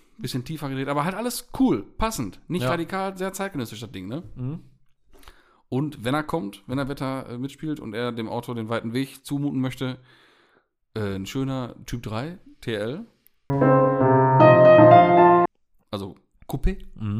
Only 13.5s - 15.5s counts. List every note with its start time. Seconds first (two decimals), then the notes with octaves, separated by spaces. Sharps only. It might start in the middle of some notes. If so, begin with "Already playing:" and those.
Already playing: C#3
13.61 C4
14.00 C3
14.39 F3 D#5
14.65 D#5
14.78 F3
14.91 F5
15.17 F4 A5